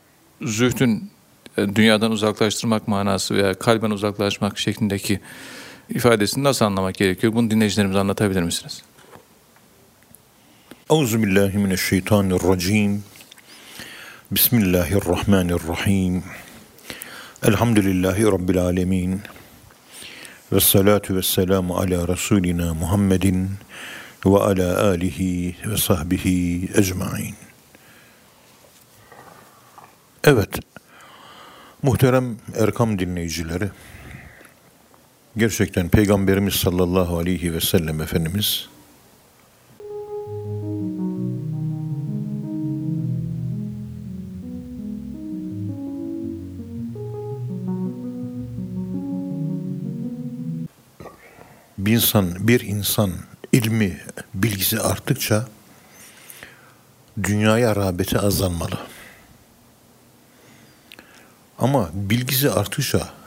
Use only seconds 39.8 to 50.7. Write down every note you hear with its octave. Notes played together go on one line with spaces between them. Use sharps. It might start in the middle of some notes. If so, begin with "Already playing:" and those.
Already playing: G#4
G#4
G#4
G#2
G#2
D#4
F#3
F#3
B2
D#3
D#3
D#3
C#3
G#3
G#3
D#4
C#3
E3
B2
C#2
B2
G#3
E2
E2
F#3
F#2
B3
C#2
G#3
C#2
D#4
F#3
G#2
C#4
E4
A#3
F#2
F#2
A#3
A#2
G#4
G#4
B2
F#3
F#3
B3
B3
A#2
C#2
F#3
F#3
C#4
F#3
D#3
F#3
C#3
A#3
B3
C#3
E3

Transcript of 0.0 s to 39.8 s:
Zühdün e, dünyadan uzaklaştırmak manası veya kalben uzaklaşmak şeklindeki ifadesini nasıl anlamak gerekiyor? Bunu dinleyicilerimize anlatabilir misiniz? Euzubillahimineşşeytanirracim. Bismillahirrahmanirrahim. Elhamdülillahi Rabbil alemin. Ve salatu ve selamu ala Resulina Muhammedin ve ala alihi ve sahbihi ecmain. Evet, muhterem Erkam dinleyicileri, gerçekten Peygamberimiz sallallahu aleyhi ve sellem Efendimiz,